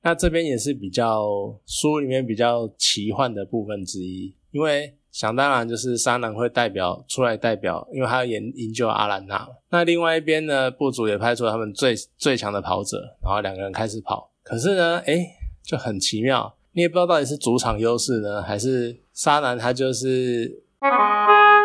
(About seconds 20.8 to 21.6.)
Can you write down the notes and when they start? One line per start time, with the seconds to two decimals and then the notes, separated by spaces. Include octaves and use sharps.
20.83 C#4
20.90 B3
20.98 G#3
21.27 G#4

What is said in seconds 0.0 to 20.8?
那这边也是比较书里面比较奇幻的部分之一，因为。想当然就是沙男会代表出来代表，因为他要营营救阿兰娜。那另外一边呢，部族也派出了他们最最强的跑者，然后两个人开始跑。可是呢，诶就很奇妙，你也不知道到底是主场优势呢，还是沙男他就是